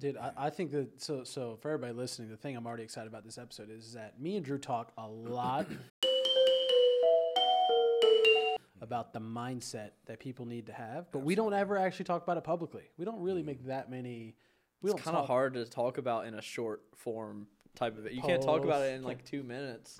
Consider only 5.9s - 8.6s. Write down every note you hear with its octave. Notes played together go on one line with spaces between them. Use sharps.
C5 F#7
G7
C5
F#7
B4 F#7
E5
F#5 G7
A#4
A4 F#7
F7
F#5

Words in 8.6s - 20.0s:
about the mindset that people need to have, but we don't ever actually talk about it publicly. We don't really make that many. We It's kind of hard to talk about in a short form type of it. You can't talk about it in like two minutes.